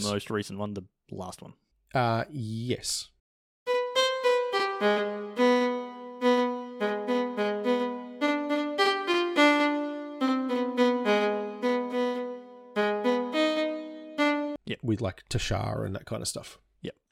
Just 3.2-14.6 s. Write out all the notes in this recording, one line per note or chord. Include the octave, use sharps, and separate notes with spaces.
B4
C5
B4
G4
G#3
B3
B3
G#3
B3
G#3
B3
D4
D4
G4
F4
D4
C4
B3
B3
G#3
B3
B3
G#3
B3
D#4
D4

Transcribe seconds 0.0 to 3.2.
most recent one, the last one. Uh, yes.